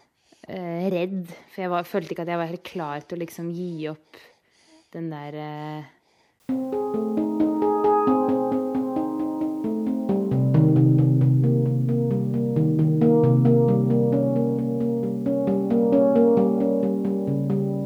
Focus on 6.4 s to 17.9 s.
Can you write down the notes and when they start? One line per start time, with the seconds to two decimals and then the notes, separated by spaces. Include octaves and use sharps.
6.49 C4
6.73 G#4
6.94 A3
7.17 D#4
7.40 D#4
7.62 G#4
7.84 G#4
8.07 C4
8.29 C4
8.52 C4
8.75 C4
8.96 D#4
9.20 D#4
9.41 D#4
9.64 A3
9.87 C4
10.09 G3
10.31 C3
10.54 D#3
10.76 C3
10.98 C3
11.21 C3
11.44 A#3
11.66 C3
11.89 A#3
12.11 G3
12.34 A#3
12.56 D#3
12.79 D#3
13.01 A#3
13.24 C3
13.45 A#3
13.68 G3
13.90 A#3
14.12 C#4
14.36 A#3
14.59 A#3
14.80 A#3
15.03 G3
15.26 C#4
15.47 G3
15.70 A#3
15.93 C#4
16.16 A#3
16.37 G3
16.60 C#4
16.83 G3
17.05 G3
17.27 C#3
17.50 G3